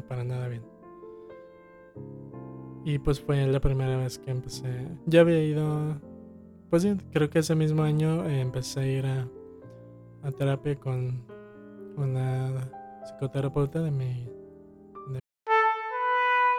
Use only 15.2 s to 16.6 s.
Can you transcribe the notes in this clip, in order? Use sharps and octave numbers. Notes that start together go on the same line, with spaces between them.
A4
B4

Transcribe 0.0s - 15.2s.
para nada bien. Y pues fue la primera vez que empecé. Ya había ido, pues sí, creo que ese mismo año eh, empecé a ir a, a terapia con una psicoterapeuta de mi, de